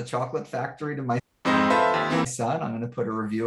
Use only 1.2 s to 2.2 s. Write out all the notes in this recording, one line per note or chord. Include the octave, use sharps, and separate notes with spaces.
F2 G#2 C4 D#4 C5 D#5
F4 A4 B4 C5 E5
D#2
E3 A#3 C4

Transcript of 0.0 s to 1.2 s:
the Chocolate Factory to my